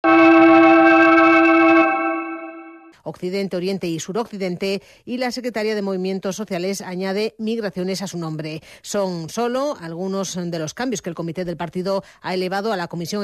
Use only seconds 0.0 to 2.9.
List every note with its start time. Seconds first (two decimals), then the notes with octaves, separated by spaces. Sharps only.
0.04 E4 G5 C#6 E6